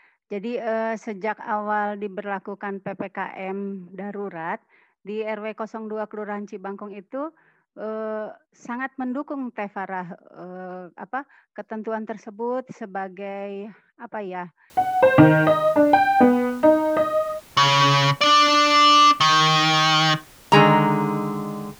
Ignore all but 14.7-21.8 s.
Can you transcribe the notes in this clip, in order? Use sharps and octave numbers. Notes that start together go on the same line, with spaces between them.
F#5
C5
D#3
D#5
D4
G5
B3
D#4
D#5
C#3
D4 D5
D#3
D3 D#3 G#3 A#5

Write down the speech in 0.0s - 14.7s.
Jadi eh, sejak awal diberlakukan PPKM darurat di RW 02 Kelurahan Cibangkong itu eh, sangat mendukung Teh Farah eh, apa ketentuan tersebut sebagai apa ya